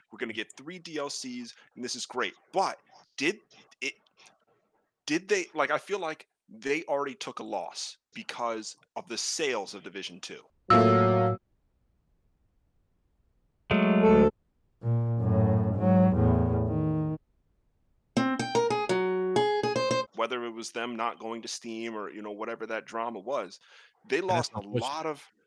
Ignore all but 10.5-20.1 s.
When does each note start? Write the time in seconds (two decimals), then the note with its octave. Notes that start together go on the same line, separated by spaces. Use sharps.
10.70 A2 F#3 A3 A#3 F4 E6
13.71 F#3 G#3 A3
14.03 D2 A4
14.83 A#2
15.19 F#2 A2
15.75 G#2 F#3
16.13 E2 A2
16.67 D#3
18.17 C4
18.39 G5
18.55 A#4
18.70 G#4
18.89 F#3
19.36 G#4
19.63 G#4
19.76 C5
19.91 C5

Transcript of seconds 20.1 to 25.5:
Whether it was them not going to Steam or you know whatever that drama was, they lost a lot of